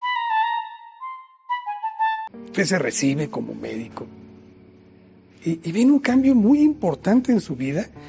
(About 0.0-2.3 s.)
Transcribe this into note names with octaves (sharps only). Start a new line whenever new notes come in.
B5
A#5
A5
A#5
C6
B5
G#5
A5
A5